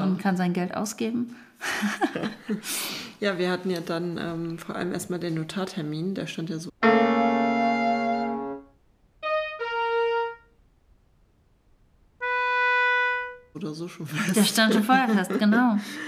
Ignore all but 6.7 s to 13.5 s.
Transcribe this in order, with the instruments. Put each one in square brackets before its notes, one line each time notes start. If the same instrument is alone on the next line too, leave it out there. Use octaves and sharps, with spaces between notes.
[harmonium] C#3 C#4 [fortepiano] A3 [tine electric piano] A#3 [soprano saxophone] F5
[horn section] D#5
A#4
[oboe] B4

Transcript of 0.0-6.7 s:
und kann sein Geld ausgeben. Ja, wir hatten ja dann ähm, vor allem erstmal den Notartermin, der stand ja so